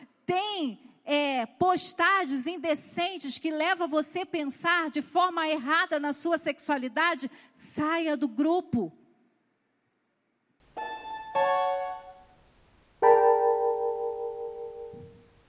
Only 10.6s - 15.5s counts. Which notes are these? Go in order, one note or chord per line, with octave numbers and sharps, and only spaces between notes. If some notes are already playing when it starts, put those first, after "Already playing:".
A5
C#5 F#5 A5
G#4 A#4 D5 G5 A5 B5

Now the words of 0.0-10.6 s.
tem é, postagens indecentes que levam você a pensar de forma errada na sua sexualidade, saia do grupo.